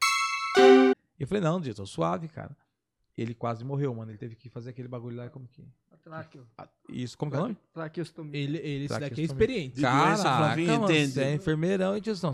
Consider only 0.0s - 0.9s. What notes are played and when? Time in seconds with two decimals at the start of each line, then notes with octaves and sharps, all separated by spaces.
0.02 C#6 E6 C7 C#7
0.55 C4 G4 F#5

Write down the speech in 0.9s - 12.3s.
E eu falei, não, Di, eu tô suave, cara. Ele quase morreu, mano. Ele teve que fazer aquele bagulho lá, como que... Tráqueo. Isso, como que é o nome? Traqueostomia. Ele, ele, esse daqui é experiente. Caraca, Flavinho, mano, entende? você é enfermeirão, hein, tiozão?